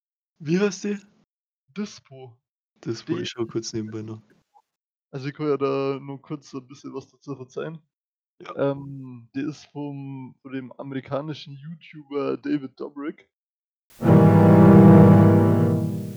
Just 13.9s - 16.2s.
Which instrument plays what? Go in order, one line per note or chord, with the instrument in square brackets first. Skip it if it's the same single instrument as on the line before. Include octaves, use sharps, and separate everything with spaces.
[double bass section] G#2 B2 D#3 E3 G3 A#3